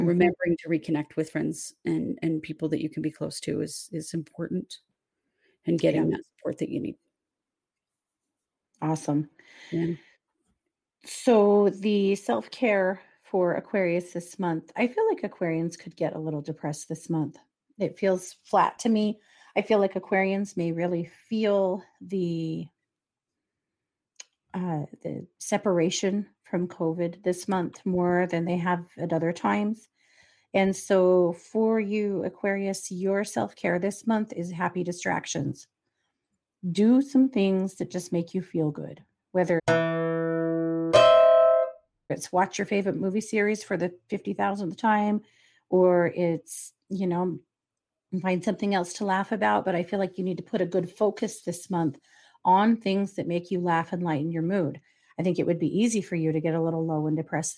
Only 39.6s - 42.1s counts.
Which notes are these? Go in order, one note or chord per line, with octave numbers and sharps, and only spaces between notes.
E3
C5 D#5 E5